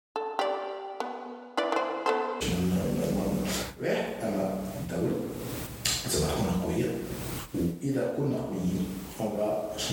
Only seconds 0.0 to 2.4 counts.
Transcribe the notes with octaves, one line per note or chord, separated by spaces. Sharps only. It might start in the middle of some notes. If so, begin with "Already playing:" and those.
A4
G4 D5
B3
E4 B4 D5
E3 C5
B3 A4 C5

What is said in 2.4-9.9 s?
من واحد أما الدولة لازم تكون قوية. وإذا كنا قويين باش